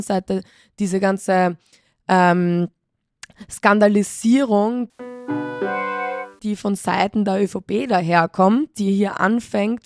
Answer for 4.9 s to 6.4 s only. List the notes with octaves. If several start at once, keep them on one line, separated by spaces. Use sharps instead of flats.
B3
B2 D3 D4 B4
G3 C5 F#5